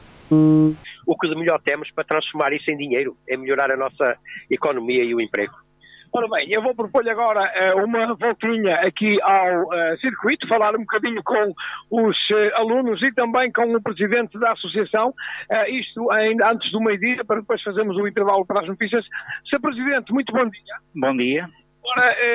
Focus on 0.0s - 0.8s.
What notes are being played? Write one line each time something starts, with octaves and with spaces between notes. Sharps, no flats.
D#3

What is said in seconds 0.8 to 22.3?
o que de melhor temos para transformar isso em dinheiro, em melhorar a nossa economia e o emprego. Ora bem, eu vou propor-lhe agora uh, uma voltinha aqui ao uh, circuito, falar um bocadinho com os uh, alunos e também com o presidente da associação, isto ainda antes do meio-dia, para depois fazermos o intervalo para as notícias. Sr. Presidente, muito bom dia. Bom dia. Ora,